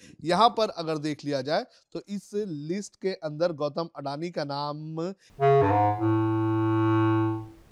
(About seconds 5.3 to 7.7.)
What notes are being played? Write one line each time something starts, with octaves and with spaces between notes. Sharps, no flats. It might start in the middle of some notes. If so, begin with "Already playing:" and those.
C#3
G2
G#2
A2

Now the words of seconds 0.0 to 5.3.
यहाँ पर अगर देख लिया जाए तो इस लिस्ट के अंदर गौतम अडानी का नाम